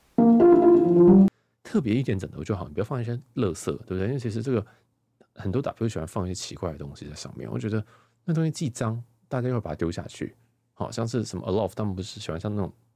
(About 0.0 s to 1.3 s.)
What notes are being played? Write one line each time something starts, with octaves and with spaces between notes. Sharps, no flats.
A#3
F4
E4
F4
E4
F3
F3
G3